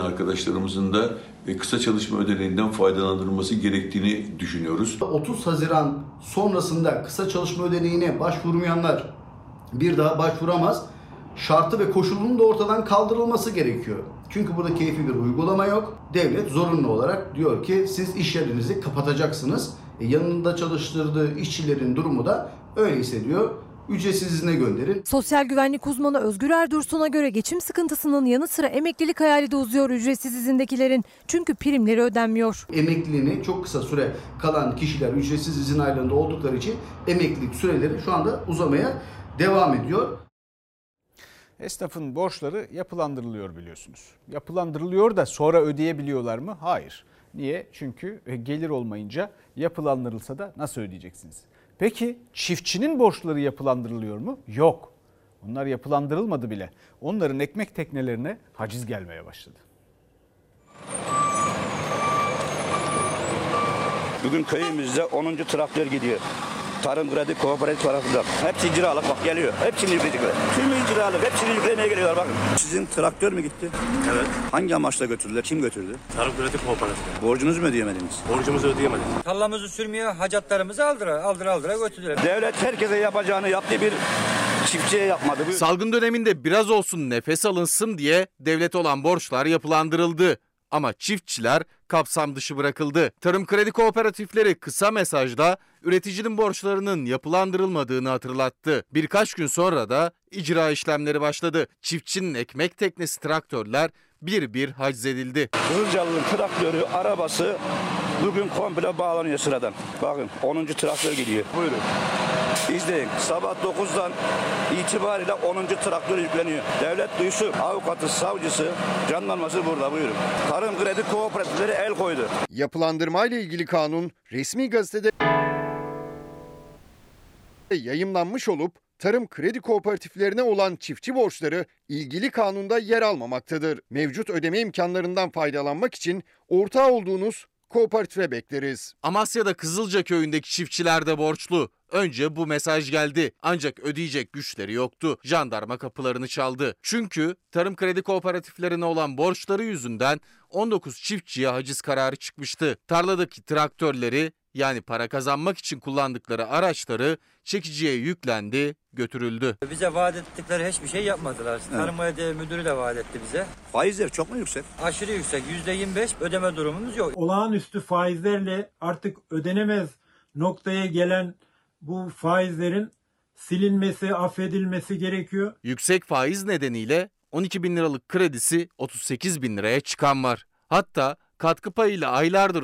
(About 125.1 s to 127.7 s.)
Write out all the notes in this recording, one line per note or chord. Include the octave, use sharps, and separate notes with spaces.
D3 E3 B3 E4 G#4 A4